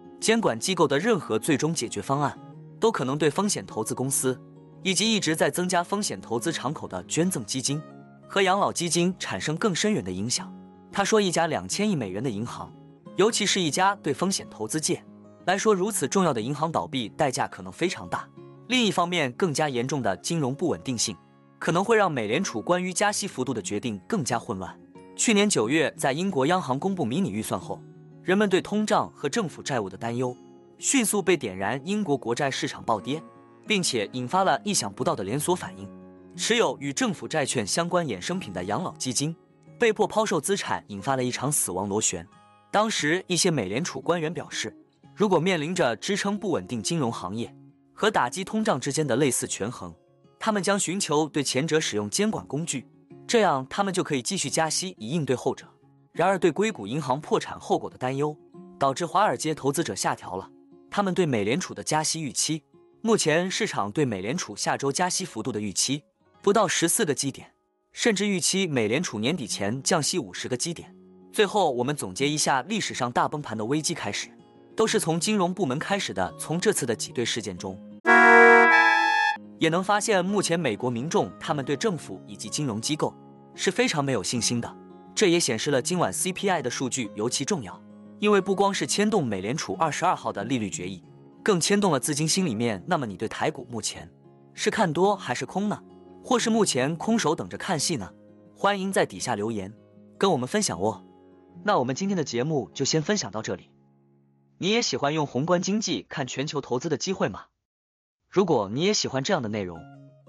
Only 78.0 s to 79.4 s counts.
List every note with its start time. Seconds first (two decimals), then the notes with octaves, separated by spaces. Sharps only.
78.07 A#3 E4 F#4 A#4
78.71 G#5 A5